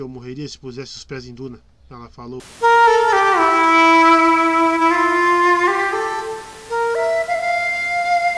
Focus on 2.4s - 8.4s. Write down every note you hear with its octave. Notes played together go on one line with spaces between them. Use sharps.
A#4
A4
A4
G4
E4
E4
F4
G4
A4
A#4
E5
F5
E5
F5